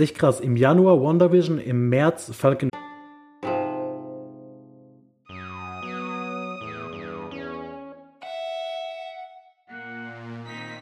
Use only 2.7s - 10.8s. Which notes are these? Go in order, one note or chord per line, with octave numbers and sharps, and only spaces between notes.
D4
G#2 C3 F3
F#2 D#6
F#3 B3
E2 A2
G2
E2 C#4
E5 F#5
A#2 A#3 F#5
A#2 D#3 C4 D#4 B6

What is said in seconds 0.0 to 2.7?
echt krass. Im Januar WandaVision, im März Falcon